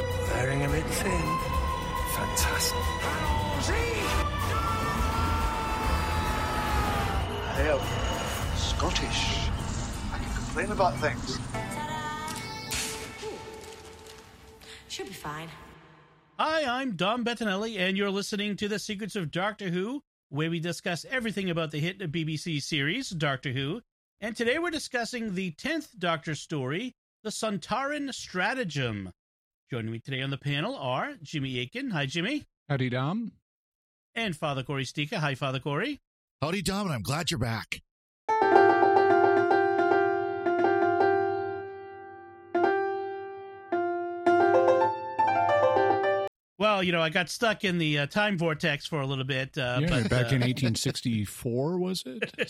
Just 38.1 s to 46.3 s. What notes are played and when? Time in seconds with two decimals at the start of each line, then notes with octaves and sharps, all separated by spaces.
38.29 A4
38.42 G4
38.52 F4
38.55 G4
38.69 G4
38.82 G4
38.96 G4
39.10 F4
39.24 G4
39.37 F4
39.51 G4
39.78 F4
39.91 G4
40.46 F4
40.59 F4
40.64 G4
40.82 F4
41.00 G4
42.54 F4
42.64 G4
43.72 F4
44.26 F4
44.40 G4
44.54 C5
44.68 C5
44.81 A5
45.19 A5
45.27 G5
45.35 F5
45.49 D5
45.63 C5
45.76 G4
45.90 G4
46.03 D5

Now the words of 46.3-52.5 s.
Well, you know, I got stuck in the uh, time vortex for a little bit. Uh, yeah, but, back uh, in 1864, was it?